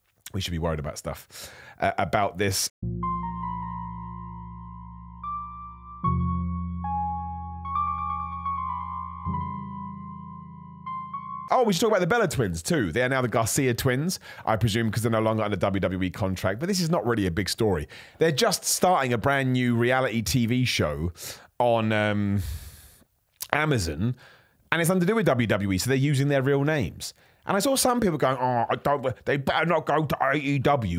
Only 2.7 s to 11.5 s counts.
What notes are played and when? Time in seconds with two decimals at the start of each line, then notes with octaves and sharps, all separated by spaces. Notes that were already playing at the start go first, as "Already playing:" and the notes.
2.82 C2 A#2 F3
3.03 C6
3.23 A#5
3.43 B5
3.62 A#5
5.23 D6
6.03 E2 C3 F3 C#6
6.84 G#5
7.65 C#6
7.75 D6
7.87 C#6
7.98 D6
8.10 C#6
8.20 D6
8.32 C#6
8.45 C#6
8.58 C6
8.69 B5
8.80 C6
9.25 F2 C#3 E3 G3 C6
9.33 B5
9.40 C6
10.86 C6
11.14 C#6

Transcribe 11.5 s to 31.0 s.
Oh, we should talk about the Bella twins too. They are now the Garcia twins, I presume, because they're no longer under WWE contract. But this is not really a big story. They're just starting a brand new reality TV show on um, Amazon, and it's under do with WWE, so they're using their real names. And I saw some people going, "Oh, I don't. They better not go to AEW.